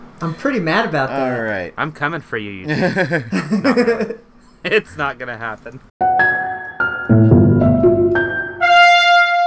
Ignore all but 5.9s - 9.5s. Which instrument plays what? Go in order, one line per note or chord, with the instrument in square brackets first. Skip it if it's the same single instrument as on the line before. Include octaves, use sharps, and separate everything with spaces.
[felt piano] F#5
G#6
F6
A2
G1
E5
F4
G6
[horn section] F5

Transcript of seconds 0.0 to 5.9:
I'm pretty mad about that. All right. I'm coming for you, Eugene. it's not gonna happen.